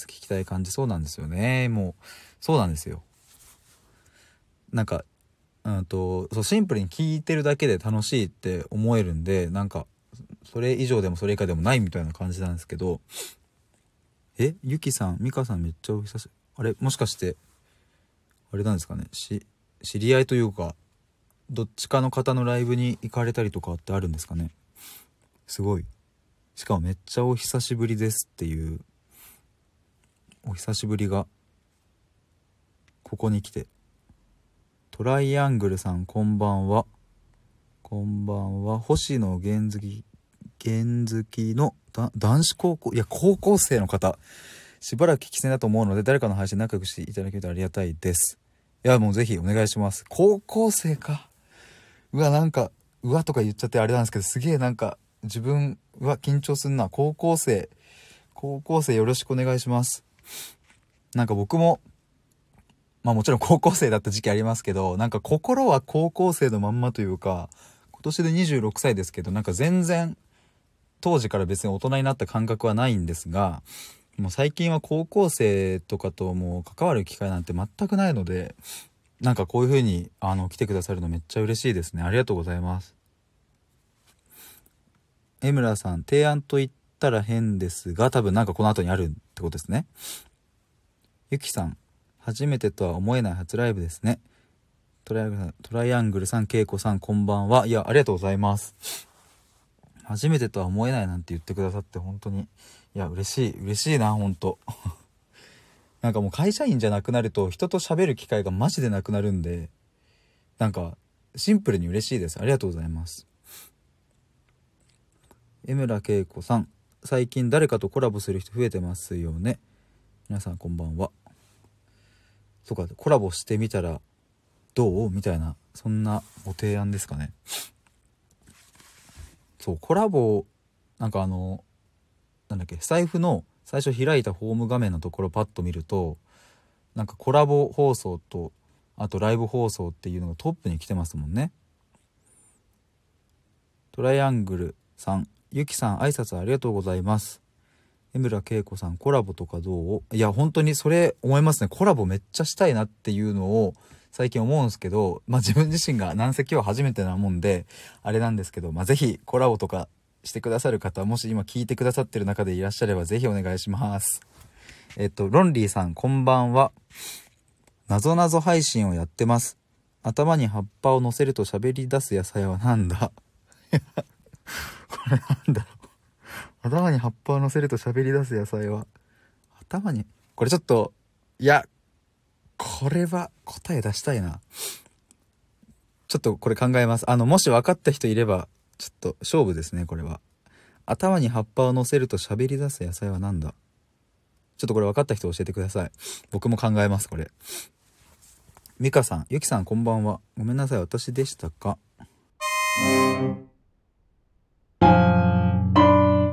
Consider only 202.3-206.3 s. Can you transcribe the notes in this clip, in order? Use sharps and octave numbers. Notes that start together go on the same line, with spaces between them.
D#5 C6
G2 C3
F#2 A#2 D3 F3 G#5
D4 B5 C6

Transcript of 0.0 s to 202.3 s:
聞きたい感じ。そうなんですよね。もう、そうなんですよ。なんか、うんと、そう、シンプルに聞いてるだけで楽しいって思えるんで、なんか、それ以上でもそれ以下でもないみたいな感じなんですけど、えゆきさん、みかさんめっちゃお久しぶり。あれもしかして、あれなんですかね。し、知り合いというか、どっちかの方のライブに行かれたりとかってあるんですかね。すごい。しかもめっちゃお久しぶりですっていう、お久しぶりが、ここに来て。トライアングルさんこんばんは。こんばんは。星野源好き、源好きの男子高校、いや、高校生の方。しばらく聞きだと思うので、誰かの配信仲良くしていただけるとありがたいです。いや、もうぜひお願いします。高校生か。うわ、なんか、うわとか言っちゃってあれなんですけど、すげえなんか、自分は緊張すんな。高校生。高校生よろしくお願いします。なんか僕も、まあもちろん高校生だった時期ありますけど、なんか心は高校生のまんまというか、今年で26歳ですけど、なんか全然、当時から別に大人になった感覚はないんですが、もう最近は高校生とかともう関わる機会なんて全くないので、なんかこういう風に、あの、来てくださるのめっちゃ嬉しいですね。ありがとうございます。江村さん、提案と言ったら変ですが、多分なんかこの後にあるってことですね。ゆきさん、初めてとは思えない初ライブですね。トライアングルさんトライアングルさん、ケイコさん、こんばんは。いや、ありがとうございます。初めてとは思えないなんて言ってくださって本当に、いや、嬉しい、嬉しいな、本当なんかもう会社員じゃなくなると人と喋る機会がマジでなくなるんで、なんか、シンプルに嬉しいです。ありがとうございます。江村恵子さん、最近誰かとコラボする人増えてますよね。皆さんこんばんは。とかコラボしてみたらどう？みたいなそんなご提案ですかね。そうコラボなんかあのなんだっけ財布の最初開いたホーム画面のところパッと見るとなんかコラボ放送とあとライブ放送っていうのがトップに来てますもんね。トライアングルさんゆきさん挨拶ありがとうございます。江村恵子さんコラボとかどう？いや、本当にそれ思いますね。コラボめっちゃしたいなっていうのを最近思うんですけど、まあ自分自身がなんせ今日初めてなもんで、あれなんですけど、まあぜひコラボとかしてくださる方、もし今聞いてくださってる中でいらっしゃればぜひお願いします。えっと、ロンリーさん、こんばんは。なぞなぞ配信をやってます。頭に葉っぱを乗せると喋り出す野菜はなんだ？これなんだ？ろう頭に葉っぱを乗せると喋り出す野菜は、頭に、これちょっと、いや、これは答え出したいな。ちょっとこれ考えます。あの、もし分かった人いれば、ちょっと勝負ですね、これは。頭に葉っぱを乗せると喋り出す野菜は何だ？ちょっとこれ分かった人教えてください。僕も考えます、これ。ミカさん、ゆきさんこんばんは。ごめんなさい、私でしたか？